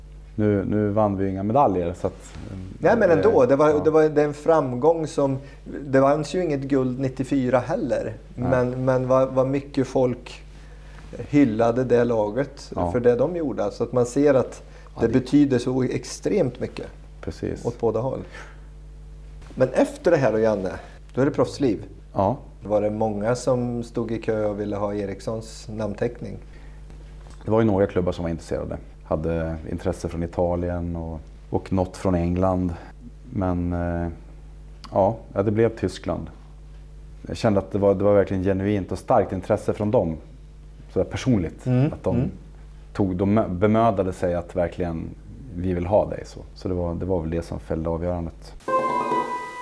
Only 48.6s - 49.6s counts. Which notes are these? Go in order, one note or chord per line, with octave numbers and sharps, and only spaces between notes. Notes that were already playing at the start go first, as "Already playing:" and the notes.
C5
C6
B5
D#6
B4